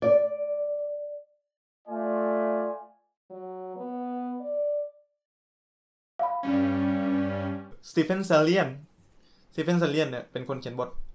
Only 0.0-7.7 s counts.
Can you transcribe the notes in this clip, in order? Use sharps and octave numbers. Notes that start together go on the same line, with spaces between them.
D5
A3 F4 D5 G#5
F#3
B3
D5
F5 B5
G2 G3 C#4